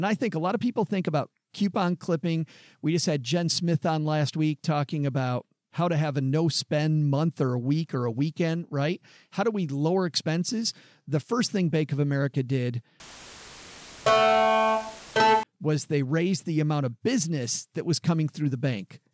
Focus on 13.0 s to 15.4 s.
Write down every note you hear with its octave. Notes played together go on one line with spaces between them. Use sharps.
A3 F#5
A3 A4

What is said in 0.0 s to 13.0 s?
And I think a lot of people think about coupon clipping. We just had Jen Smith on last week talking about how to have a no spend month or a week or a weekend, right? How do we lower expenses? The first thing Bank of America did